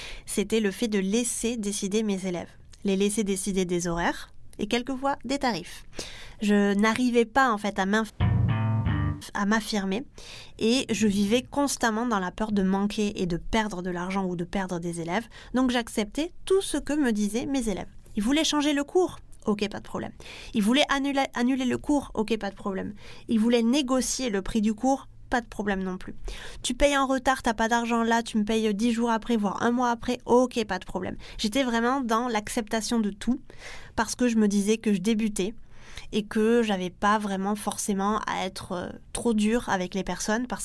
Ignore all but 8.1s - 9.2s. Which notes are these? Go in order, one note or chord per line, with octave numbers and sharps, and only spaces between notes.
A#1 F#2 A#2 C#3
A2 C3
D2 G2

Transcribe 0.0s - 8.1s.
c'était le fait de laisser décider mes élèves. Les laisser décider des horaires et quelquefois des tarifs. Je n'arrivais pas en fait à